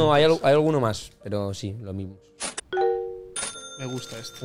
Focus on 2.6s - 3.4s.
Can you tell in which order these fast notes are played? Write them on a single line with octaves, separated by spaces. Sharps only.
F#4 G5 A#4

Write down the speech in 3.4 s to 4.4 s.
Me gusta esto.